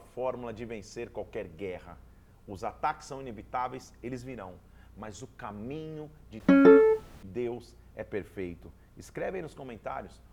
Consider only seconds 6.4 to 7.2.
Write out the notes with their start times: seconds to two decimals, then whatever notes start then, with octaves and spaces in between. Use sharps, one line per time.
6.49 C#4
6.65 A4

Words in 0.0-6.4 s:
fórmula de vencer qualquer guerra. Os ataques são inevitáveis, eles virão, mas o caminho de